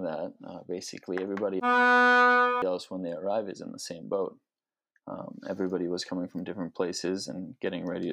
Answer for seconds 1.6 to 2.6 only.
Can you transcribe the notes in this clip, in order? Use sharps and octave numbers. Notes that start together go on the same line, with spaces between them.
B3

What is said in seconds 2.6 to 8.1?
else when they arrive is in the same boat. Um, everybody was coming from different places and getting ready